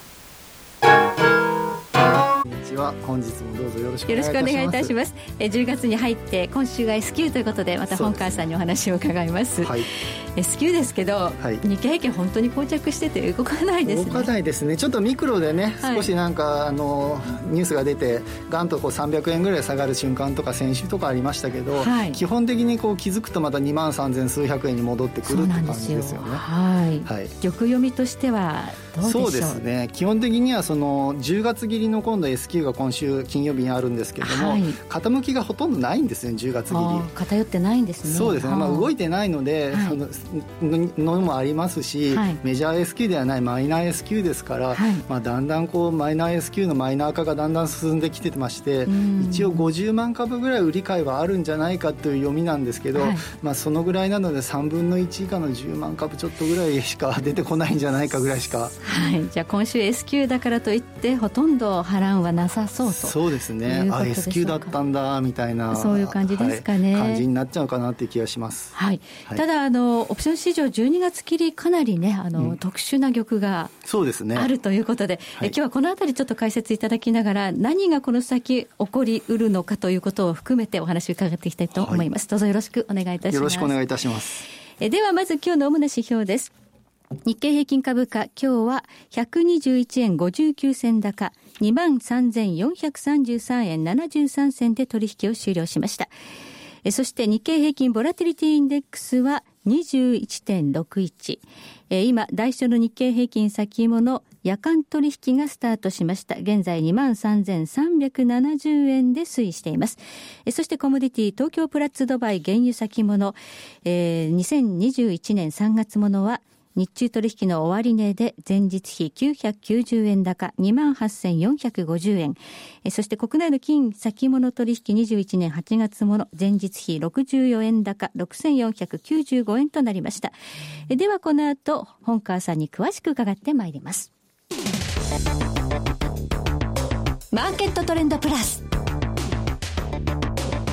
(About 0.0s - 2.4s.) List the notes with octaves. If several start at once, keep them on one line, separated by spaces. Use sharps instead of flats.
G#2 C4 F#4 G4 A#4 G#5
E3 G#3 A#4
F#2 C3 F3 B3 A#4
C#4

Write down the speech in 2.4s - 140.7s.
ちは。本日もどうぞよろしくお願いいたします。え10月に入って今週が S q ということでまた本川さんにお話を伺います、はい、S q ですけど、はい、日経平均本当に膠着してて動かないですね。動かないですね。ちょっとミクロでね、はい、少しなんかあのニュースが出てガンとこう300円ぐらい下がる瞬間とか先週とかありましたけど、はい、基本的にこう気づくとまた2万3000数百円に戻ってくるって感じですよね。はい、はい、玉読みとしてはそうですね。基本的にはその10月切りの今度 S q が今週金曜日にあるんですけれども、はい、傾きがほとんどないんですね10月切り。偏ってないんですね。そうですね、まあ、動いてないので、はい、ののもありますし、はい、メジャー S q ではないマイナー S q ですから、まあ、だんだんこうマイナー S q のマイナー化がだんだん進んできてまして 一応50万株ぐらい売り買いはあるんじゃないかという読みなんですけど、まあ、そのぐらいなので3分の1以下の10万株ちょっとぐらいしか出てこないんじゃないかぐらいしか。はい。じゃあ今週 S q だからといってほとんど波乱はなさそうと。そうですね。あ S q だったんだみたいな。そういう感じですかね、はい、感じになっちゃうかなっていう気がします、はい、はい、ただあのオプション市場12月切りかなりねあの、うん、特殊な玉がそうですね。あるということで、はい、え今日はこのあたりちょっと解説いただきながら何がこの先起こりうるのかということを含めてお話を伺っていきたいと思います、どうぞよろしくお願いいたします。よろしくお願いいたします。えではまず今日の主な指標です 日経平均株価、今日は121円59銭高、23,433円73銭で取引を終了しました。そして日経平均ボラティリティインデックスは21.61。今、代償の日経平均先物夜間取引がスタートしました。現在23,370円で推移しています。そしてコモディティ東京プラッツドバイ原油先物、えー、2021年3月ものは 日中取引の終値で前日比990円高28,450円。そして国内の金先物取引21年8月もの前日比64円高6,495円となりました。ではこの後、本川さんに詳しく伺ってまいります。マーケットトレンドプラス。